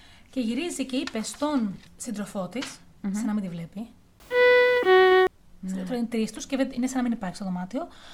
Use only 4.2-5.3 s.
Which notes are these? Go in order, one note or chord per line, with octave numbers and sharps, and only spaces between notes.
B4
F#4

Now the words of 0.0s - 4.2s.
και γυρίζει και είπε στον σύντροφό της, σαν να μην τη βλέπει,